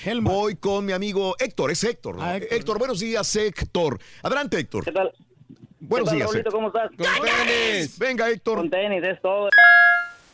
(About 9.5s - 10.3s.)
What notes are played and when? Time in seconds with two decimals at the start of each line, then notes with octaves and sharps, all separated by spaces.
9.52 G#6
9.58 F5
9.64 F6